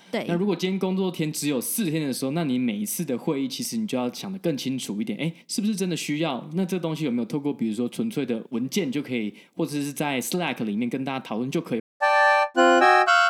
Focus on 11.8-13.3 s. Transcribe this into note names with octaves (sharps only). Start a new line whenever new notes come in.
D5 G5 A5
C4 F4 F#6
F#4 D#5 G5 G#5 E6
F5 C#6 E6 F#6 G6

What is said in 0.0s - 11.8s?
对。那如果今天工作天只有四天的时候，那你每一次的会议，其实你就要想的更清楚一点。哎，是不是真的需要？那这东西有没有透过比如说纯粹的文件就可以，或者是在 Slack 里面跟大家讨论就可以？